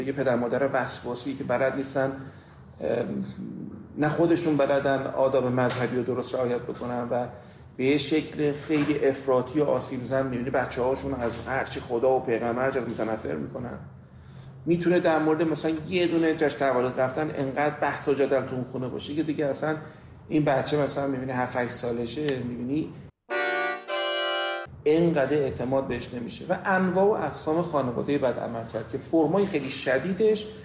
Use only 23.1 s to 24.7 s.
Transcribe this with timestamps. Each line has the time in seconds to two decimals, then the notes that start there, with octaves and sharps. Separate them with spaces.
23.30 F3 A#3 D4 F#4 G4
23.88 F4 G4 C5 D5 E5 G5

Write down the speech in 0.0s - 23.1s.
یه پدر مادر وسواسی که بلد نیستن نه خودشون بلدن آداب مذهبی رو درست رعایت بکنن و به یه شکل خیلی افراطی و آسیب زن می‌بینی بچه هاشون از هرچی خدا و پیغمبر جد متنفر می‌کنن. می‌تونه در مورد مثلا یه دونه جشن تولد رفتن انقدر بحث و جدل تو خونه باشه که دیگه اصلا این بچه مثلا می‌بینی 7 8 سالشه می‌بینی